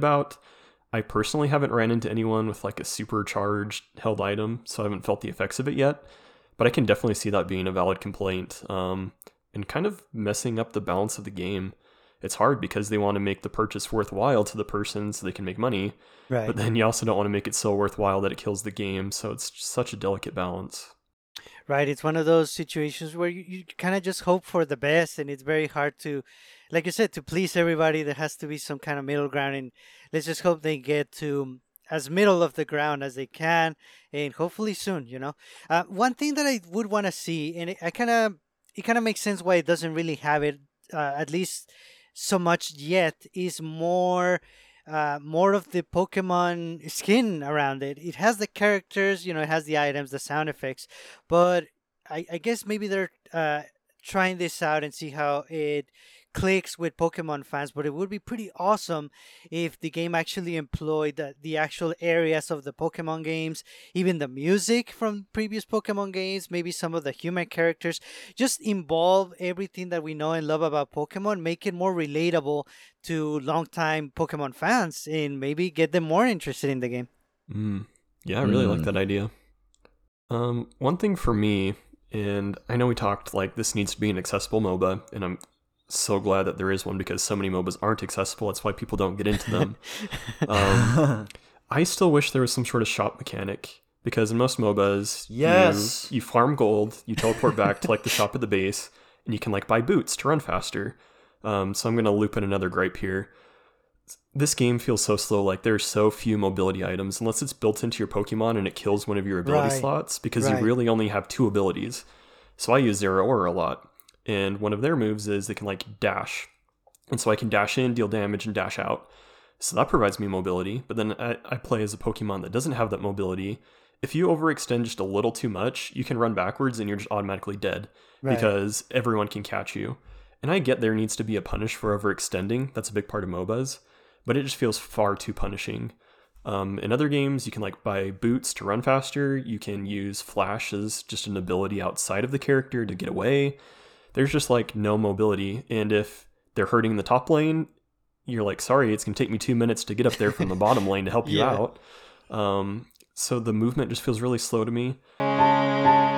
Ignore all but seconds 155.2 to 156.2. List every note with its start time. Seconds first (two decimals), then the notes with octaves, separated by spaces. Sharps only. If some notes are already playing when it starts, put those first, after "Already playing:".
Already playing: C#3 G#3 C#4
155.39 A5
155.85 A5